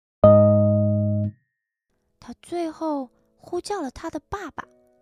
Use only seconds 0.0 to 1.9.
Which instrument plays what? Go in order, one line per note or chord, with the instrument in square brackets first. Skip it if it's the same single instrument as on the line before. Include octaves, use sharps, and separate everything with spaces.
[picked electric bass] G#2 [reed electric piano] D#5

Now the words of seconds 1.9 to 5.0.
他最后呼叫了他的爸爸，